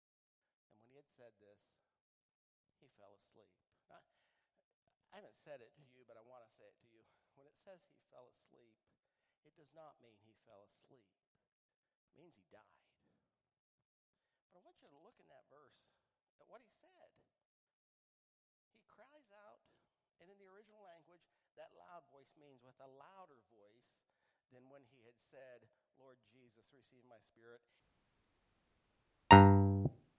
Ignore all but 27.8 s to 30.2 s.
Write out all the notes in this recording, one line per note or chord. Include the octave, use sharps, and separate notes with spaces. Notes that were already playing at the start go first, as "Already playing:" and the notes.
G2 A#5